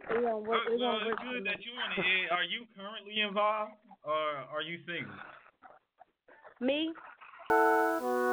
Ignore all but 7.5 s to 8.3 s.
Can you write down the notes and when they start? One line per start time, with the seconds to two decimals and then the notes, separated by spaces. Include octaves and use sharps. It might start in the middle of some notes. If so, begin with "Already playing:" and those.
Already playing: E4 A4 F#5
8.00 B3 F#4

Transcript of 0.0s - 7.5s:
it won't work. It well, won't work it's good that you want to. air. Are you currently involved or are you single? Me,